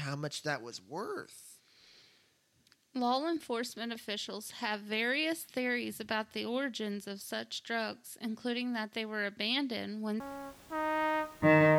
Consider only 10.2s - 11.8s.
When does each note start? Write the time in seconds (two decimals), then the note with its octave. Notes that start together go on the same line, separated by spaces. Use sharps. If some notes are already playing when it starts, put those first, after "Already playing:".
Already playing: C#4
10.71 D#4
11.43 D#3 D#4